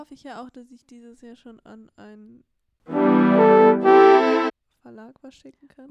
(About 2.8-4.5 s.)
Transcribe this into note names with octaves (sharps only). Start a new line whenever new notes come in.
E3 G3 B3 D4
A4
C4 E4 G4 A4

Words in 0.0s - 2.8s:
hoffe ich ja auch, dass ich dieses Jahr schon an einen